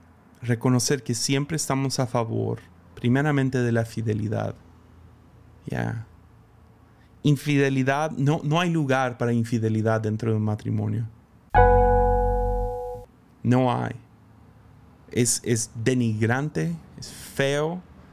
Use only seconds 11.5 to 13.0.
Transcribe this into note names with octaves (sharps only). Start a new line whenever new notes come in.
F#1 G2 B4 F#5 G#5